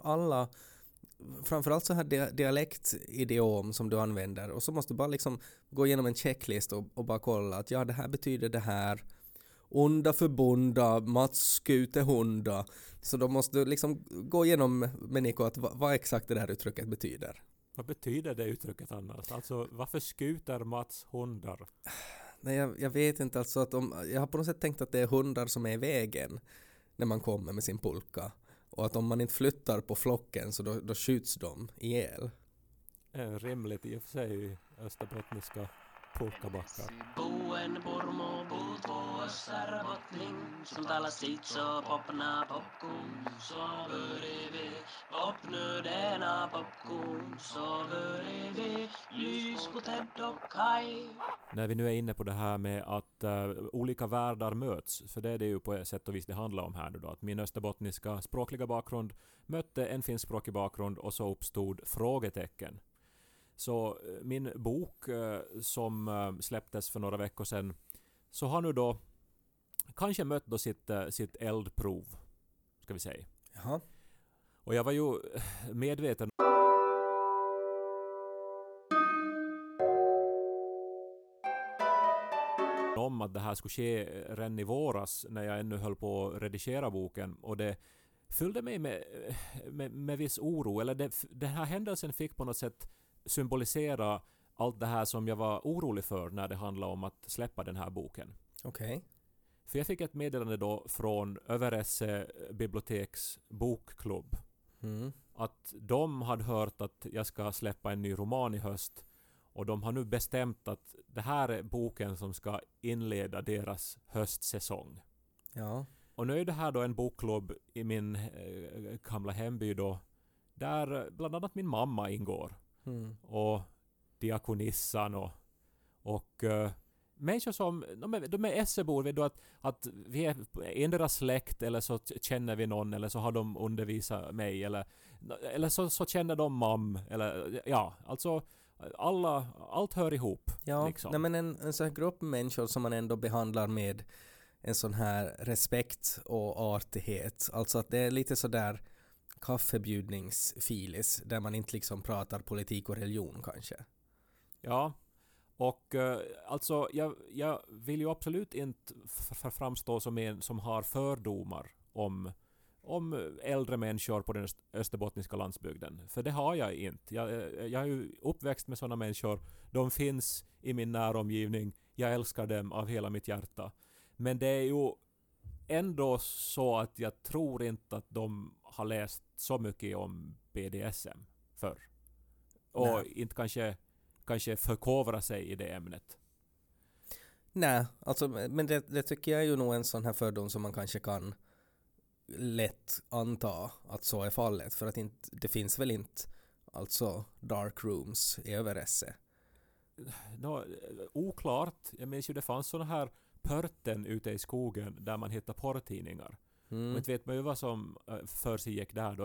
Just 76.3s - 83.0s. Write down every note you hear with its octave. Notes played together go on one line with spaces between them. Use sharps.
G4 B4 D5 E6
D#4
F#4 A#4 C#5 D#5 F#5
C5 G5
B4 D5 E5 B5
D#5
D5 A5
C#4 F#4 A4 D#5
F#4 D#5